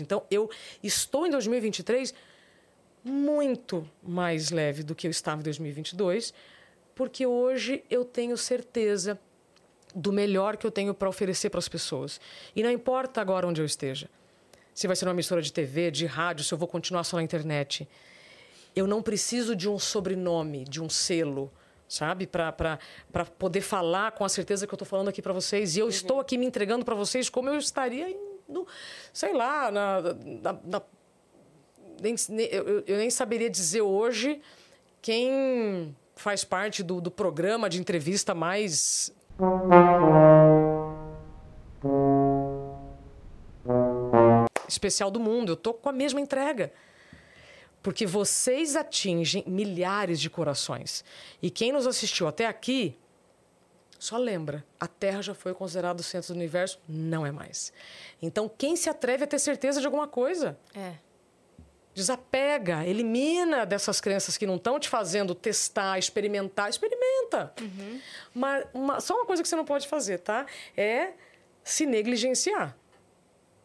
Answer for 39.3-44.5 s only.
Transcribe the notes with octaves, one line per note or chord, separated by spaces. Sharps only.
F#3
F3
D#3
C#3
B2
A#2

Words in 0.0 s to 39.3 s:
Então, eu estou em 2023 muito mais leve do que eu estava em 2022, porque hoje eu tenho certeza do melhor que eu tenho para oferecer para as pessoas. E não importa agora onde eu esteja. Se vai ser uma emissora de TV, de rádio, se eu vou continuar só na internet. Eu não preciso de um sobrenome, de um selo, sabe? Para poder falar com a certeza que eu estou falando aqui para vocês. E eu estou aqui me entregando para vocês como eu estaria, no, sei lá, na, na- na nem, eu- eu nem saberia dizer hoje quem faz parte do, do programa de entrevista mais